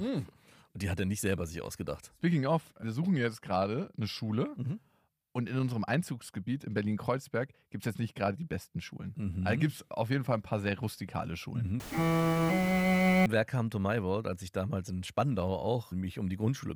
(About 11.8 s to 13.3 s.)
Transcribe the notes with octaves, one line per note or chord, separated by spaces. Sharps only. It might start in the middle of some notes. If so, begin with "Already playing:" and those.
E3
F#3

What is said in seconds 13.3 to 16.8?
Mhm. Wer kam to my world, als ich damals in Spandau auch mich um die Grundschule